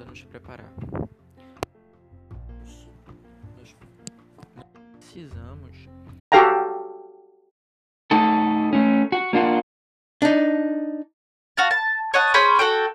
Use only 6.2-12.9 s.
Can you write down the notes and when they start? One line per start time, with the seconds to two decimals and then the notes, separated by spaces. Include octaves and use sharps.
6.32 F#4 G4 A4 F5 G5 A#5
8.11 A3 D#4 F#4 A4
8.73 A3 C#4
9.12 F#4
9.33 A#3 D4 F4 F#4
10.22 D4 D#4
11.57 F#4 F5 A5
11.71 A5
12.14 C#5 D#5 F#5 A5
12.34 C#4 G#4 C5 B5
12.59 F#4 A4 G5